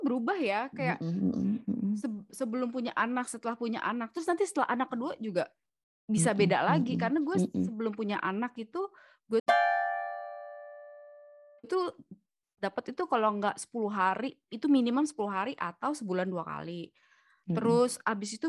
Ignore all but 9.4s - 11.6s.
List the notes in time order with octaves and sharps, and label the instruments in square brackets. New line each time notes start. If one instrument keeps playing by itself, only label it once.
[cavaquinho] D5 F5 G5 G#5